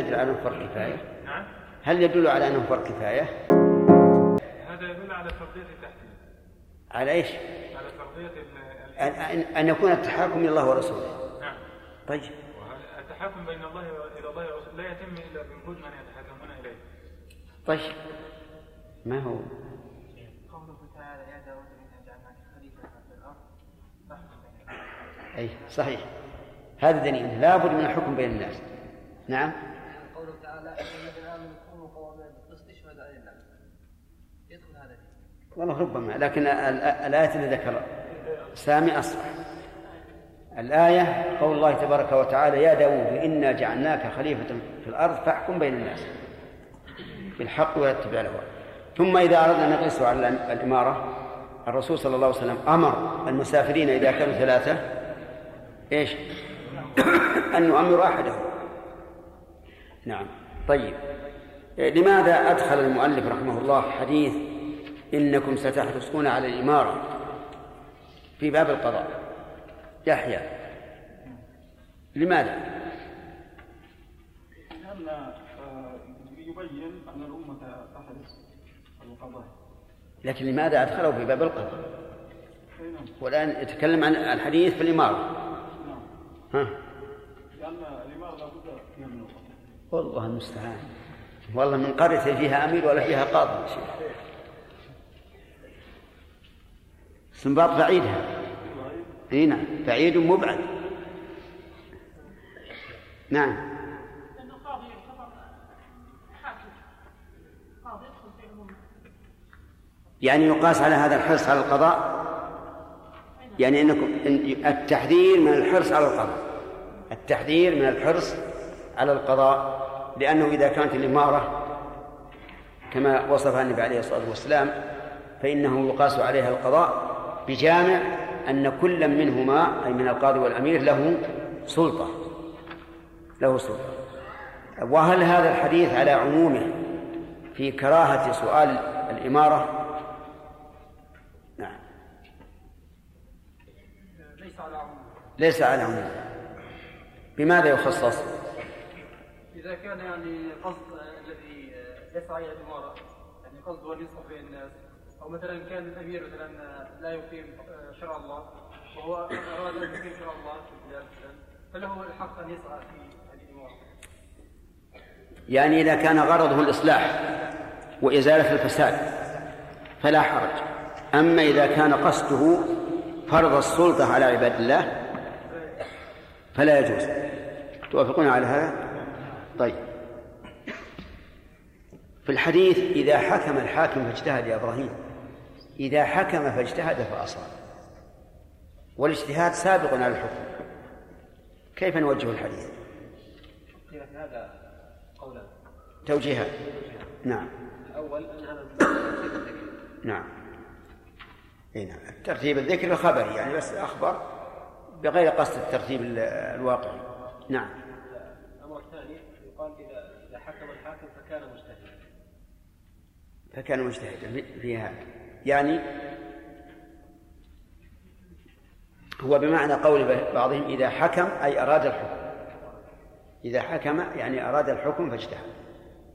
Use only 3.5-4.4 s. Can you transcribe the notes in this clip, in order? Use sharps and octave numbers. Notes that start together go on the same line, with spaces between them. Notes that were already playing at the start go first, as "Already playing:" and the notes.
Already playing: F3 G#3 C#4 F4
F3 G#3 C#4 F4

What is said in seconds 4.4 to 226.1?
هذا يدل على فرضية التحكيم على إيش؟ على فرضية أن, أن- أن يكون التحاكم إلى الله ورسوله. نعم. طيب. التحاكم بين الله إلى الله ورسوله لا يتم إلا بوجود من يتحاكمون إليه؟ طيب. ما هو؟ قوله تعالى يا داود إنا جعلناك خليفة في الأرض. فاحكم بين الناس أي صحيح. هذا دليل. لابد من الحكم بين الناس. نعم. قوله تعالى الذين آمنوا كونوا قوامين بالقسط شهداء لله يدخل هذا والله ربما لكن ال- ال- الآية اللي ذكر سامي أصرح الآية قول الله تبارك وتعالى يا داود إنا جعلناك خليفة في الأرض فاحكم بين الناس بالحق ولا تتبع الهوى. ثم إذا أردنا أن نقيس على الإمارة الرسول صلى الله عليه وسلم أمر المسافرين إذا كانوا ثلاثة إيش؟ أن يؤمروا أحدهم. نعم. طيب. لماذا أدخل المؤلف رحمه الله حديث إنكم ستحرصون على الإمارة؟ في باب القضاء. يحيى. لماذا؟ لأن آه، يبين أن الأمة تحرص على القضاء. لكن لماذا أدخله في باب القضاء؟ نعم. والآن يتكلم عن الحديث في الإمارة. نعم. ها؟ لأن الإمارة لابد فيها من القضاء. والله المستعان. والله من قرية فيها أمير ولا فيها قاضي. شيخ استنباط بعيدها إي نعم بعيد مبعد. نعم. يعني يقاس على هذا الحرص على القضاء؟ يعني انكم التحذير من الحرص على القضاء. التحذير من الحرص على القضاء لأنه إذا كانت الإمارة كما وصفها النبي عليه الصلاة والسلام فإنه يقاس عليها القضاء بجامع أن كل منهما أي من القاضي والأمير له سلطة. له سلطة. وهل هذا الحديث على عمومه في كراهة سؤال الإمارة؟ نعم. ليس على عموم ليس على عموم بماذا يخصص؟ إذا كان يعني قصد الذي يسعى إلى الإمارة يعني قصد أن يصلح بين الناس. أو مثلا كان الأمير مثلا لا يقيم شرع الله وهو أراد أن يقيم شرع الله في البلاد فله الحق أن يسعى في هذه الإمارة يعني إذا كان غرضه الإصلاح وإزالة الفساد فلا حرج. أما إذا كان قصده فرض السلطة على عباد الله فلا يجوز. توافقون على هذا؟ طيب. في الحديث إذا حكم الحاكم فاجتهد يا إبراهيم. إذا حكم فاجتهد فأصاب. والاجتهاد سابق على الحكم. كيف نوجه الحديث؟ هذا قولان توجيهات نعم. الأول أن هذا ترتيب نعم. إي نعم. الترتيب الذكر الخبري يعني بس اخبر بغير قصد الترتيب ال- الواقعي. نعم. الأمر الثاني يقال إذا إذا حكم الحاكم فكان مجتهدا فكان مجتهدا في هذا. يعني هو بمعنى قول بعضهم إذا حكم أي أراد الحكم. إذا حكم يعني أراد الحكم فاجتهد.